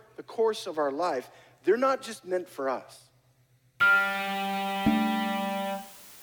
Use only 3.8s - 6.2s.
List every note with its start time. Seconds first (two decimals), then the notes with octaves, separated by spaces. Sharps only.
3.81 G3 F6
4.86 A3 D4